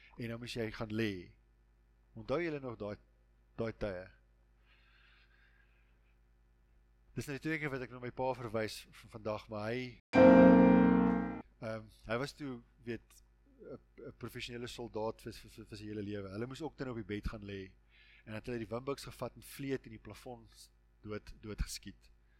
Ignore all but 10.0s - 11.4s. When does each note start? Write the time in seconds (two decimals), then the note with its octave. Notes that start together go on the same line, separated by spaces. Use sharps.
10.13 B1 A#3 C4 C5 D7